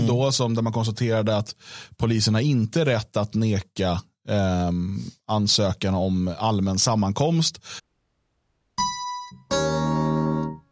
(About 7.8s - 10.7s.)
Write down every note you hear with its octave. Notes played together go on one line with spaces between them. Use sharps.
B5
D#2 C#4 A#5